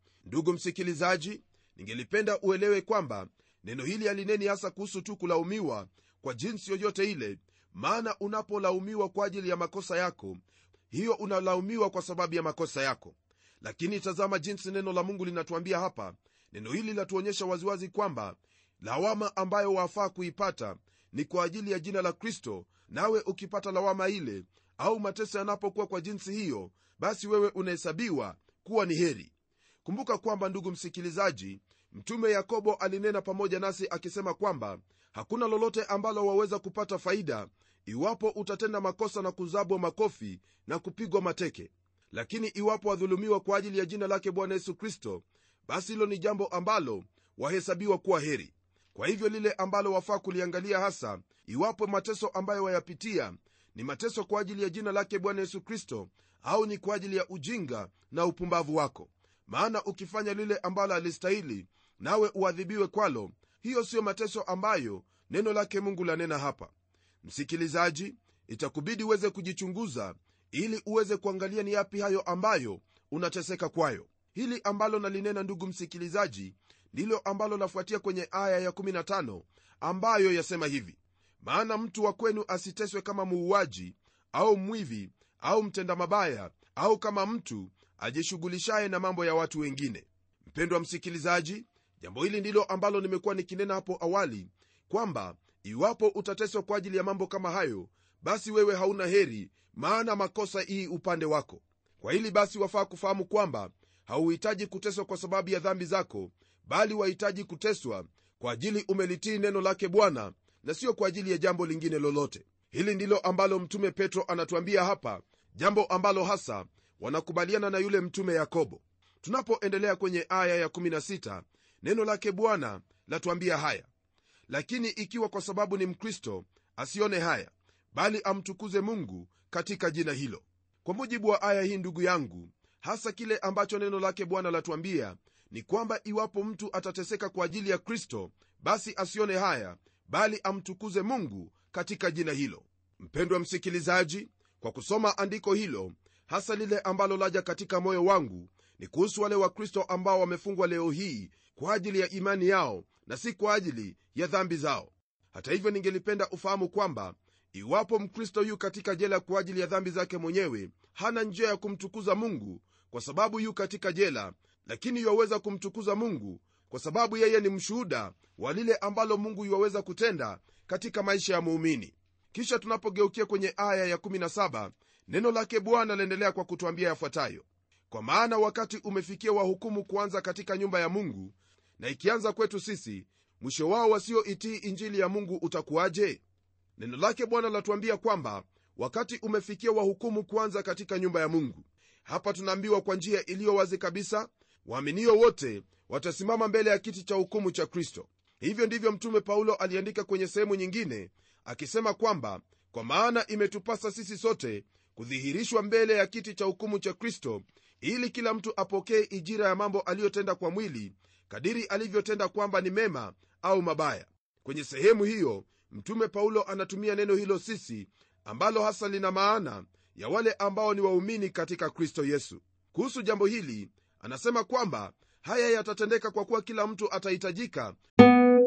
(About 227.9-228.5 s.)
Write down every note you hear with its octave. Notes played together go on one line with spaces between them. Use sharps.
B3